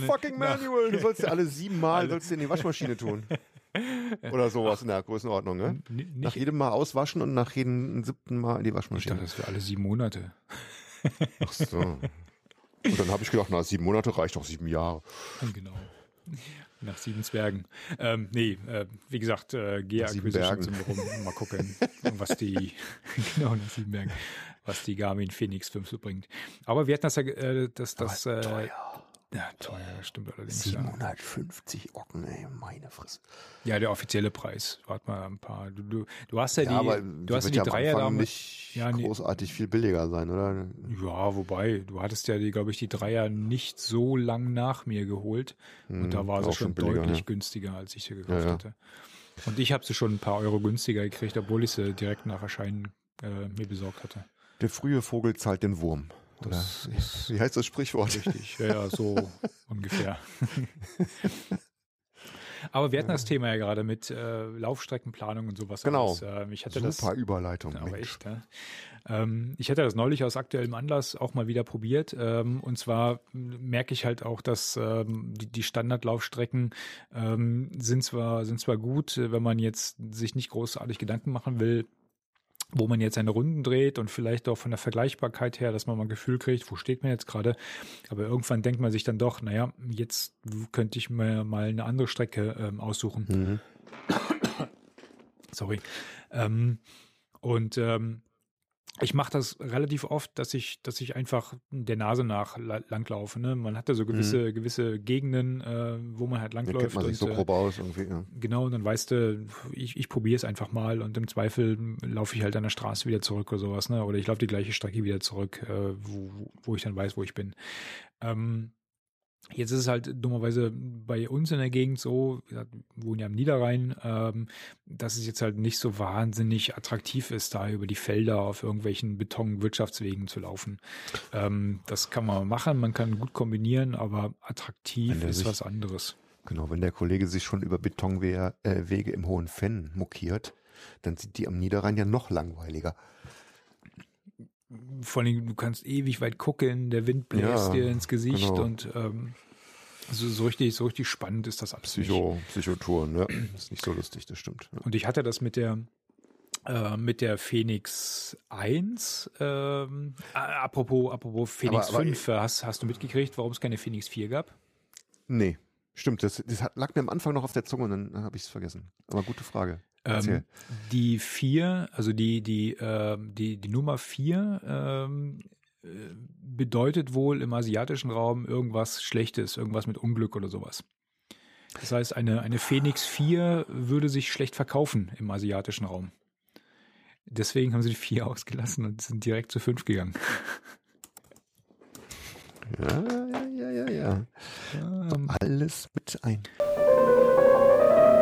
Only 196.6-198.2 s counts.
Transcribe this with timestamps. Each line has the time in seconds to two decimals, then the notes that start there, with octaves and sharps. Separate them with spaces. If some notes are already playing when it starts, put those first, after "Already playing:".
Already playing: D5
196.77 D5
196.87 C5
196.97 C5
197.07 B4
197.17 C5
197.28 B4
197.37 C#5
197.46 C5
197.55 C#5
197.69 D5
197.79 D#5
197.90 E5
197.97 D#5
198.05 E5